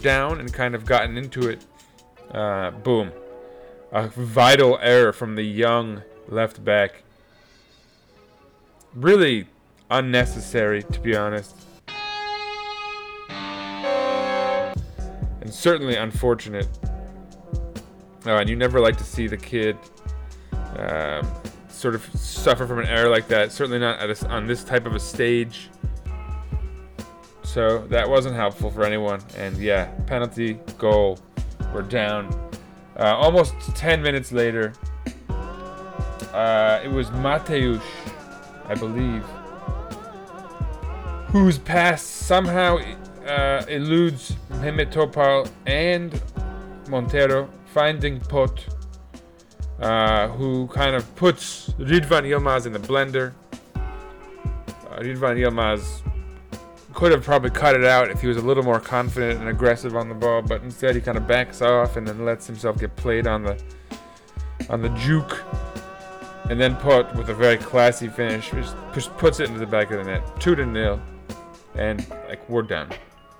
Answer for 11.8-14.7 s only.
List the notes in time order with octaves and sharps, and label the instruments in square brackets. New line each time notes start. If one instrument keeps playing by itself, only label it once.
[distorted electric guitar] G#4
G2
[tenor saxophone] C4 [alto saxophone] C#5